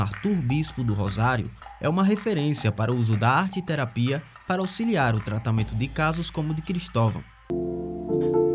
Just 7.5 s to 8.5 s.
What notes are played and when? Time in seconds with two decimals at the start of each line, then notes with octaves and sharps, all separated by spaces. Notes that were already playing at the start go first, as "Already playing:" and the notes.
Already playing: D2 C3 F3 F4
8.08 F2 D3 F3 F4 A4
8.21 F4 A4
8.34 F4 A4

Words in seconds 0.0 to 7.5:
Arthur Bispo do Rosário é uma referência para o uso da arte e terapia para auxiliar o tratamento de casos como o de Cristóvão,